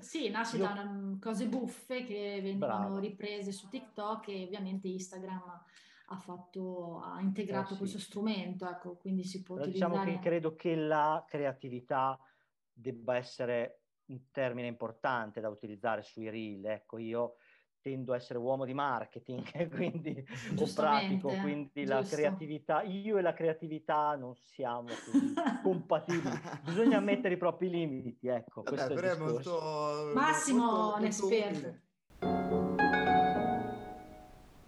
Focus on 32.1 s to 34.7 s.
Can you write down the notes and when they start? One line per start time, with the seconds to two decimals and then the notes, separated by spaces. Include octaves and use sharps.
32.22 F2 D3 F#3 F5
32.51 F2 D3 F#3
32.78 F2 D3 F#3 G#5
32.93 F#5
33.06 F2 D3 F#3 F#5
33.35 A#2 G#3 D#4 G#4